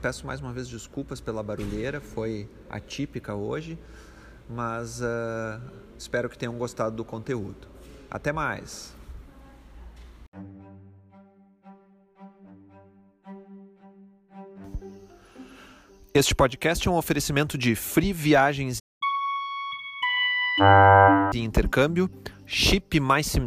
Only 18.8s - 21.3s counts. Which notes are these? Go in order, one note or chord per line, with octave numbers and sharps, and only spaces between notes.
C#6
B5
G2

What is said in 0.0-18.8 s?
Peço mais uma vez desculpas pela barulheira, foi atípica hoje, mas uh, espero que tenham gostado do conteúdo. Até mais! Este podcast é um oferecimento de Free Viagens